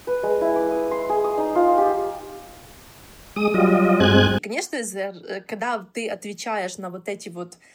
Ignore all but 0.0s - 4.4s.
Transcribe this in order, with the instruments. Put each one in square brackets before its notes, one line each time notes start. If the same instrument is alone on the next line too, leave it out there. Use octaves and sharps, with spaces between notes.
[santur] B4
G#3
E4
D6
D#6
C6
G#4
D#6
D#4
F4
G4
[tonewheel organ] G#3 D#6
F#3 G3 F4 D#5
G2 G#3 C4 G#5 F#6 G#6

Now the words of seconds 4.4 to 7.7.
конечно, э, когда ты отвечаешь на вот эти вот